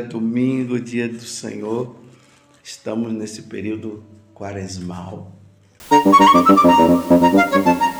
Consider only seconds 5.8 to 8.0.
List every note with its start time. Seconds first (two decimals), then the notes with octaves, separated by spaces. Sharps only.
5.91 D3 A#5
6.05 G2
6.12 C#6
6.19 G2 A#5
6.27 C#6
6.34 F2 D6
6.45 E6
6.48 G2
6.56 D6
6.64 F2
6.68 A#5
6.78 E2
6.88 F2
7.10 F2
7.21 F2 A#5
7.33 G2
7.36 F5
7.51 C#5
7.55 G2
7.65 F2 A5
7.80 A#5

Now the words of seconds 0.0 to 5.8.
domingo, dia do Senhor. Estamos nesse período quaresmal